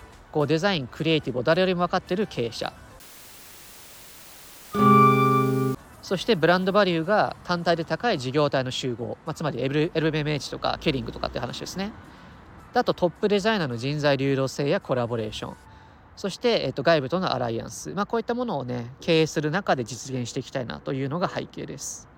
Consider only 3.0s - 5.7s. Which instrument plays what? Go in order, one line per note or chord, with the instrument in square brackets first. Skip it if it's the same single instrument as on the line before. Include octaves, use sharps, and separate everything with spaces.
[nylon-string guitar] C3 G#3 [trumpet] D6